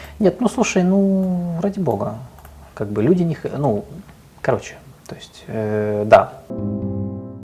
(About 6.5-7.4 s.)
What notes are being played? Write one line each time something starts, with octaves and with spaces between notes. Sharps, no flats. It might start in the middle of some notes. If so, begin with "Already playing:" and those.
Already playing: A#2 G3 C4 E4
G#2
G2